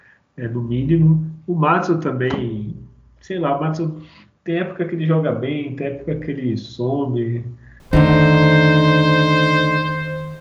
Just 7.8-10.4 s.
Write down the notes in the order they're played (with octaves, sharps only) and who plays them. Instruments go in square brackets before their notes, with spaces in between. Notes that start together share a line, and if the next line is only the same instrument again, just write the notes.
[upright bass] F2 D#3 [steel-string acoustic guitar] D3 A3 D#4 [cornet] C5